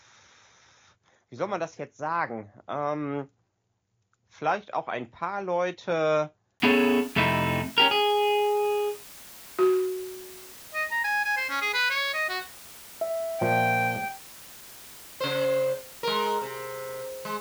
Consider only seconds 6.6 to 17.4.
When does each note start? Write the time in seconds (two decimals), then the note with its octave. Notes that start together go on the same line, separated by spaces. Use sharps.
6.63 B3 C#4 E4 G#4 A4 C#5
7.16 F2 C3 A3 D#4 E4
7.78 C#4 G4 A#4
7.91 G#4
9.59 F#4
10.74 D#5
10.91 A#5
11.04 G#5
11.24 G#5
11.37 C5
11.49 C#4
11.61 G#4
11.73 B4
11.90 C#5
12.14 D#5
12.29 F#4
13.01 E5
13.41 A#2 F3 G5
15.20 C#3 C5
16.03 G#3 A#4
16.42 C3
17.25 G#3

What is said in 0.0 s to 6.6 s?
wie soll man das jetzt sagen? Ähm, vielleicht auch ein paar Leute